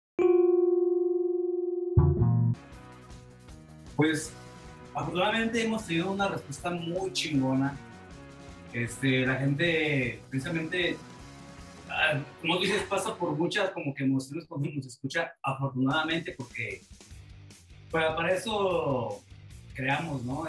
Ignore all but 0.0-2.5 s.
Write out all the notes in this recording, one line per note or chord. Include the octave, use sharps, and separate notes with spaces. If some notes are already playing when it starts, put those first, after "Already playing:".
F4 F#4
E2 C#3 E3
A#2 E3 G#3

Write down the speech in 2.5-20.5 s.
Pues afortunadamente hemos tenido una respuesta muy chingona. Este, la gente, precisamente, ah, como dices, pasa por muchas como que emociones cuando nos escucha, afortunadamente, porque para, para eso creamos, ¿no?